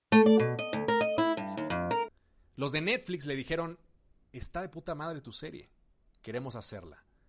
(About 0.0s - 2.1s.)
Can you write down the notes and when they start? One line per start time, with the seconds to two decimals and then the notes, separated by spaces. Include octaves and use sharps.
0.12 A3
0.26 D5
0.40 B2
0.59 D#5
0.73 D2
0.88 A#4
1.01 D#5
1.18 E4
1.37 G2
1.57 D#2
1.70 F2
1.91 A#4